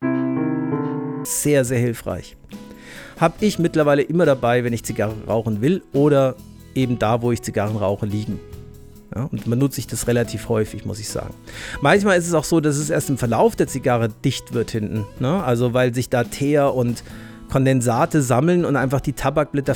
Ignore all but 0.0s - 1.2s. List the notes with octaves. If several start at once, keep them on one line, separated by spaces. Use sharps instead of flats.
C3 E4
D#3
D3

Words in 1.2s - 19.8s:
sehr, sehr hilfreich. Habe ich mittlerweile immer dabei, wenn ich Zigarre rauchen will oder eben da, wo ich Zigarren rauche, liegen. Ja, und benutze ich das relativ häufig, muss ich sagen. Manchmal ist es auch so, dass es erst im Verlauf der Zigarre dicht wird hinten. Ne? Also weil sich da Teer und Kondensate sammeln und einfach die Tabakblätter